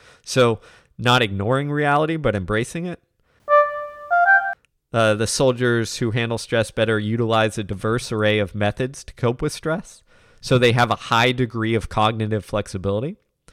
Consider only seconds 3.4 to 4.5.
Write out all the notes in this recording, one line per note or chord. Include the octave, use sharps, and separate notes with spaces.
D5
F5
G5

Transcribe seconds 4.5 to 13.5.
Uh, the soldiers who handle stress better utilize a diverse array of methods to cope with stress. So, they have a high degree of cognitive flexibility.